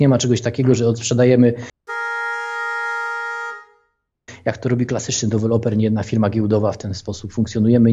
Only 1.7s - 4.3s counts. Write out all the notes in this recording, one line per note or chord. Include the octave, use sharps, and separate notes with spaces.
G#4 A#4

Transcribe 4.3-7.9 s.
jak to robi klasyczny deweloper, nie jedna firma giełdowa w ten sposób funkcjonujemy.